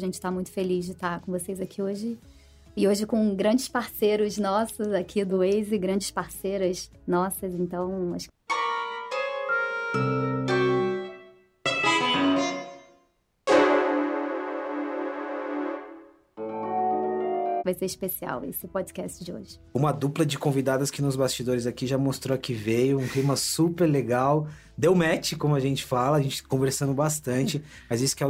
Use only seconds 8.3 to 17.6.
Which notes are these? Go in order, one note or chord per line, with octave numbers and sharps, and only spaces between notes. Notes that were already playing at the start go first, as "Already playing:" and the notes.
A#4 D5 A#5 B5 C#6
G#4 C5 C#5 D#6
A#4 F6
C2 A4 E6
F#4 D5 E5 G5 C#6
E5
E4 G#4
B3
F#2
F4
D4 E4 F#4 G#4 C5 C#5
A2
G5
F#4
F#4
D#4
A#4
F5
D5
G5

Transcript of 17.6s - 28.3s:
vai ser especial esse podcast de hoje. Uma dupla de convidadas que nos bastidores aqui já mostrou que veio, um clima super legal. Deu match, como a gente fala, a gente conversando bastante, mas isso que é o